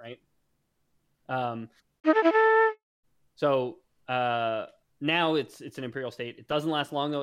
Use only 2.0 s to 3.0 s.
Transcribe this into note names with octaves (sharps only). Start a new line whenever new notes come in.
D#4
A4
E4
A4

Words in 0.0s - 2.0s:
right? Um,